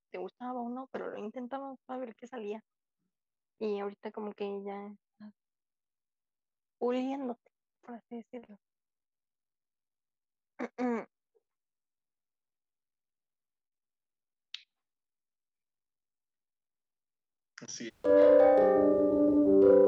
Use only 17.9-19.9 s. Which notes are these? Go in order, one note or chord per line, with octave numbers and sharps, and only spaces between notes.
D4 B4 D5
D4 C5 D#5
C5 D#5 G5
G3 G#4
D4
D4
D4
D4
G3
G4 B4 C5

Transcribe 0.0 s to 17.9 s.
si te gustaba o no, pero lo intentabas para ver qué salía. Y ahorita como que ya estás puliéndote, por así decirlo. Así